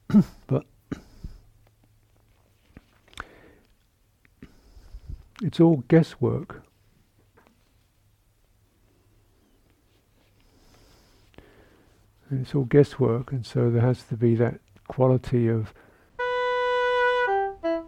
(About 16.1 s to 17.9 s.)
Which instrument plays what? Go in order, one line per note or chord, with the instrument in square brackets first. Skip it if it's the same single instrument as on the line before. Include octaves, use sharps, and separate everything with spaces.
[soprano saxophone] B4
G4
E4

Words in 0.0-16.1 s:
but it's all guesswork. And it's all guesswork, and so there has to be that quality of,